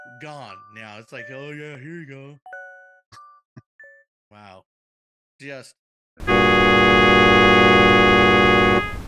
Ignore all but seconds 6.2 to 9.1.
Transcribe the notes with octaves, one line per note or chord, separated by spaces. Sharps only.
G2 A#2 F#4 G#4